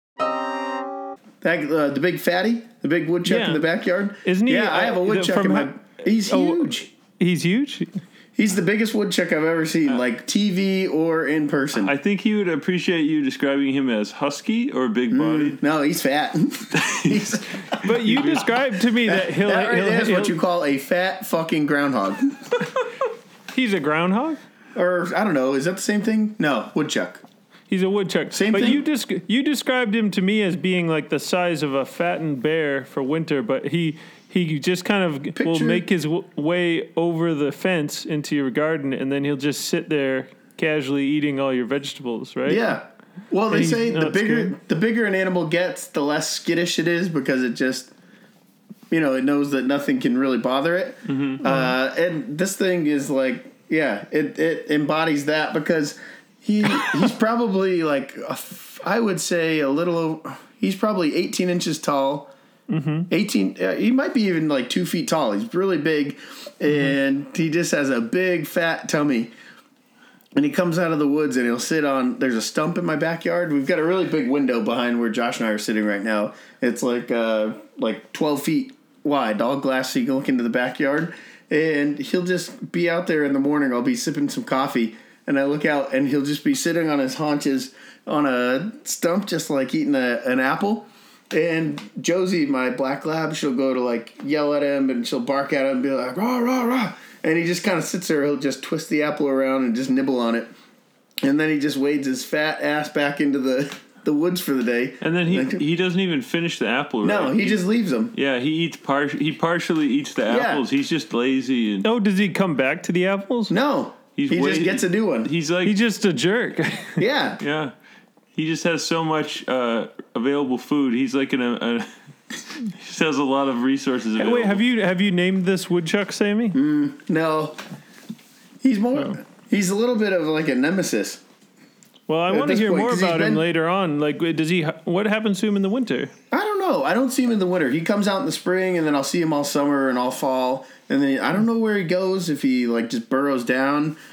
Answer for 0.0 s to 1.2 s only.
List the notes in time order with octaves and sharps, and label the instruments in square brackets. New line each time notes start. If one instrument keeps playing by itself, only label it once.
[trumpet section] C4 [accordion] C#4 G4 [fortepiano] D#5 E6 [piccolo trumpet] A#5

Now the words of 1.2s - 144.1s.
that uh, the big fatty, the big woodchuck Yeah. in the backyard. Isn't he, Yeah, I have a uh, woodchuck from in my. ha- He's Oh, huge. He's huge. He's the biggest woodchuck I've ever seen, uh, like TV or in person. I think he would appreciate you describing him as husky or big mm, bodied. no, he's fat. he's, But you described to me that he'll. that right he'll, there is what he'll- you call a fat fucking groundhog. he's a groundhog. or I don't know. Is that the same thing? No, woodchuck. He's a woodchuck. Same but thing? you desc- you described him to me as being like the size of a fattened bear for winter, but he he just kind of will make his w- way over the fence into your garden, and then he'll just sit there casually eating all your vegetables, right? Yeah. Well, they He's say the bigger scared. the bigger an animal gets, the less skittish it is because it just, you know, it knows that nothing can really bother it. Mm-hmm. Uh, and this thing is like, yeah, it it embodies that because he he's probably like I would say a little. He's probably 18 inches tall. Mm-hmm. 18 uh, he might be even like two feet tall. He's really big and he just has a big fat tummy. And he comes out of the woods and he'll sit on there's a stump in my backyard. We've got a really big window behind where josh and i are sitting right now. It's like uh like 12 feet wide all glass so you can look into the backyard. And he'll just be out there in the morning. I'll be sipping some coffee and i look out and he'll just be sitting on his haunches on a stump just like eating a, an apple and Josie, my black lab, she'll go to like yell at him and she'll bark at him and be like, rah, rah, rah. And he just kind of sits there. He'll just twist the apple around and just nibble on it. And then he just wades his fat ass back into the, the woods for the day. And then he Like- he doesn't even finish the apple. Right? no, he just leaves them. yeah he eats par- he partially eats the Yeah. apples. He's just lazy and Oh, does he come back to the apples? No. He's he way- just gets a new one. he's like He's just a jerk. yeah. yeah he just has so much uh, available food. He's like in a, a he just has a lot of resources. Available. Wait, have you have you named this woodchuck, Sammy? No. He's more, No. he's a little bit of like a nemesis. Well, I want to hear point, more 'cause he's about him later on. Like, does he? What happens to him in the winter? I don't know. I don't see him in the winter. He comes out in the spring, and then I'll see him all summer and all fall. And then I don't know where he goes. If he like just burrows down,